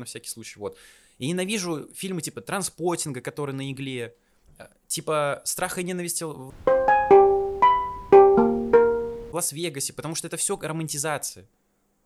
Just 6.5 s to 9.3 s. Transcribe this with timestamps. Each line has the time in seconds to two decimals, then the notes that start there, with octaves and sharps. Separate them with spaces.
6.67 C5
6.88 G#5
7.11 G4
7.62 B5
8.13 G4
8.37 A#3
8.73 A#4